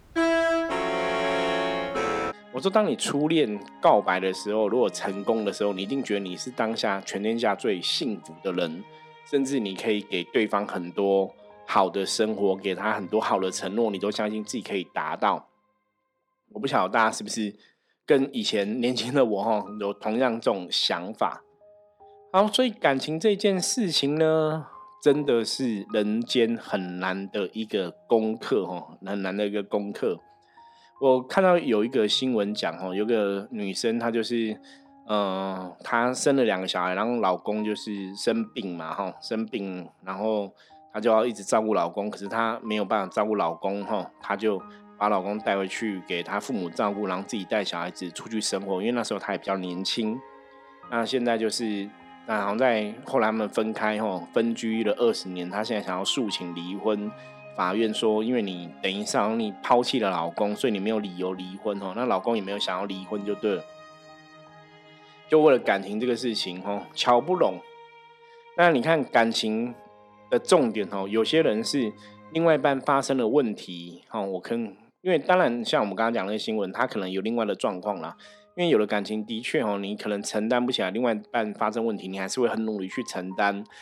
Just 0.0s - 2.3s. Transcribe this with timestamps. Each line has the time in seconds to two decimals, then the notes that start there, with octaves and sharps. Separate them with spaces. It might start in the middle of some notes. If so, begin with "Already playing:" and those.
0.15 E4
0.69 F3 F#3 A3 C4 C#4
1.94 E2 C#3 F#3 G3 A3 C4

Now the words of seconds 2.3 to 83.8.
我说，当你初恋告白的时候，如果成功的时候，你一定觉得你是当下全天下最幸福的人，甚至你可以给对方很多好的生活，给他很多好的承诺，你都相信自己可以达到。我不晓得大家是不是跟以前年轻的我哈有同样这种想法。好，所以感情这件事情呢，真的是人间很难的一个功课哈，很难的一个功课。我看到有一个新闻讲哦，有个女生她就是，嗯，她生了两个小孩，然后老公就是生病嘛哈，生病，然后她就要一直照顾老公，可是她没有办法照顾老公哈，她就。把老公带回去给她父母照顾，然后自己带小孩子出去生活。因为那时候她也比较年轻。那现在就是，那好像在后来他们分开后分居了二十年。她现在想要诉请离婚，法院说，因为你等于上你抛弃了老公，所以你没有理由离婚哦。那老公也没有想要离婚，就对了。就为了感情这个事情哦，瞧不拢。那你看感情的重点哦，有些人是另外一半发生了问题哦，我跟。因为当然，像我们刚刚讲那个新闻，他可能有另外的状况啦。因为有了感情的确哦，你可能承担不起来，另外一半发生问题，你还是会很努力去承担。